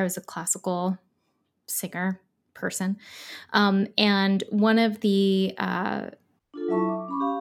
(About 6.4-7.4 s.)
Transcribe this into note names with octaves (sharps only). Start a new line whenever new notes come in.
D4 F4 A4
F#3 E4 E5 A5 C#6
D6
C#4 B5 C#6
G4 F5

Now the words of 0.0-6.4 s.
I was a classical singer person, um, and one of the uh,